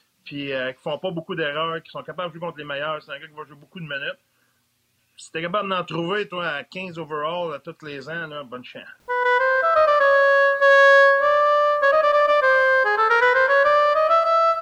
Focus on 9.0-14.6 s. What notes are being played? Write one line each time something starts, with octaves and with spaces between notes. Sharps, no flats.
B4
B4
C5
E5
D#5
D5
C#5
C#5
D5
C#5
D#5
D5
D5
D5
C5
G#4
A4
A#4
B4
C5
C#5
D5
D#5
E5
E5